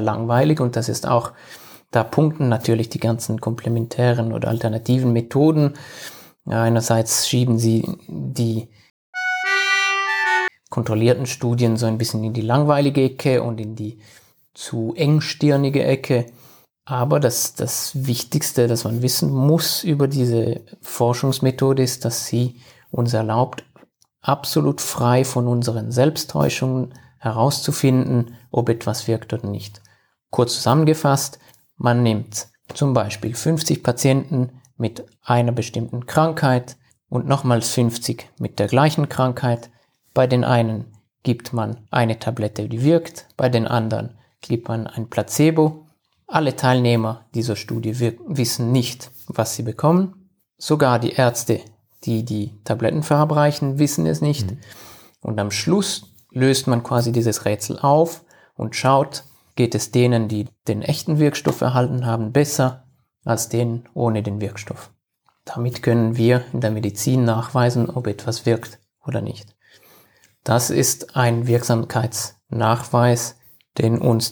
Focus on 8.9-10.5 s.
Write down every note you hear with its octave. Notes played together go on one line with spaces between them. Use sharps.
F#5
G4
A5
F#4